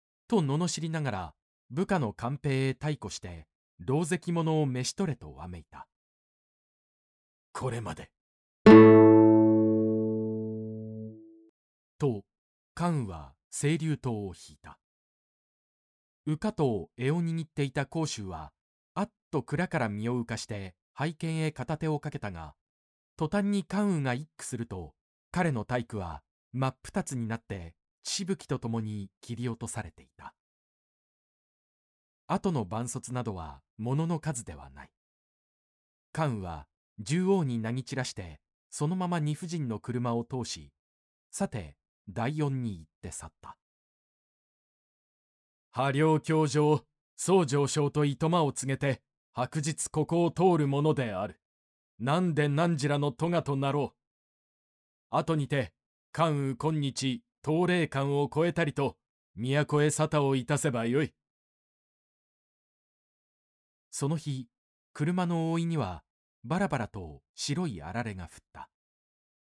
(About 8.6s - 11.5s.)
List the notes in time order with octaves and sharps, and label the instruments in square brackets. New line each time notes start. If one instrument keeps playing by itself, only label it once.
[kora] A2 A3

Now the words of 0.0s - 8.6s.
と罵りながら、部下の官兵へ対抗して、狼藉者を召し取れとわめいた。これまで。